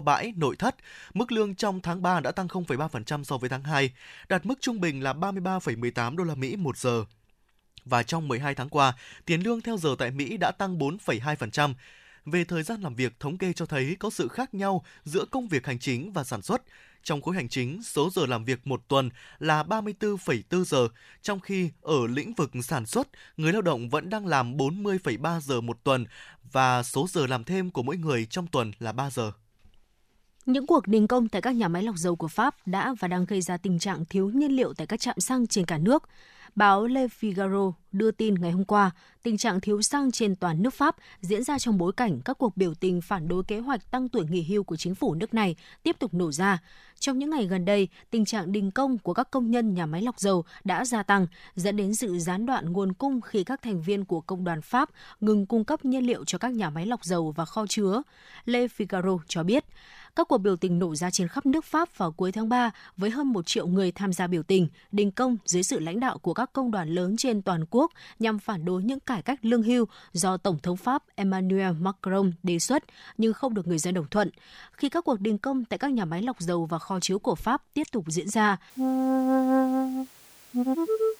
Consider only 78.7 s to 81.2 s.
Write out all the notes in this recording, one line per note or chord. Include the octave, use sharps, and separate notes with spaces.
C4
B3
C4
E4
A4
A4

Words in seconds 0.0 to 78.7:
bãi, nội thất. Mức lương trong tháng 3 đã tăng 0,3% so với tháng 2, đạt mức trung bình là 33,18 đô la Mỹ một giờ. Và trong 12 tháng qua, tiền lương theo giờ tại Mỹ đã tăng 4,2%. Về thời gian làm việc, thống kê cho thấy có sự khác nhau giữa công việc hành chính và sản xuất. Trong khối hành chính, số giờ làm việc một tuần là 34,4 giờ, trong khi ở lĩnh vực sản xuất, người lao động vẫn đang làm 40,3 giờ một tuần và số giờ làm thêm của mỗi người trong tuần là 3 giờ. Những cuộc đình công tại các nhà máy lọc dầu của Pháp đã và đang gây ra tình trạng thiếu nhiên liệu tại các trạm xăng trên cả nước. Báo Le Figaro đưa tin ngày hôm qua, tình trạng thiếu xăng trên toàn nước Pháp diễn ra trong bối cảnh các cuộc biểu tình phản đối kế hoạch tăng tuổi nghỉ hưu của chính phủ nước này tiếp tục nổ ra. Trong những ngày gần đây, tình trạng đình công của các công nhân nhà máy lọc dầu đã gia tăng, dẫn đến sự gián đoạn nguồn cung khi các thành viên của công đoàn Pháp ngừng cung cấp nhiên liệu cho các nhà máy lọc dầu và kho chứa. Le Figaro cho biết, các cuộc biểu tình nổ ra trên khắp nước Pháp vào cuối tháng 3 với hơn một triệu người tham gia biểu tình, đình công dưới sự lãnh đạo của các công đoàn lớn trên toàn quốc nhằm phản đối những cải cách lương hưu do Tổng thống Pháp Emmanuel Macron đề xuất nhưng không được người dân đồng thuận. Khi các cuộc đình công tại các nhà máy lọc dầu và kho chứa của Pháp tiếp tục diễn ra,